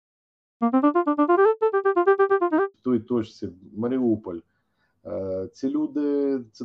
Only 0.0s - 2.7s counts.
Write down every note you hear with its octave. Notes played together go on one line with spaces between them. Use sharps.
A#3
C4
D4
F4
D4
D4
F4
G4
A4
A4
G4
G4
F4
G4
G4
G4
F4
D#4
G4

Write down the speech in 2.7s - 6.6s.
той точці Маріуполь. Ці люди це